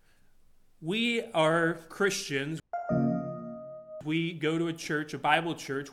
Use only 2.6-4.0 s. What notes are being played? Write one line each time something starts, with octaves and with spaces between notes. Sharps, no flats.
F5
C#3 F3 A#3 D#5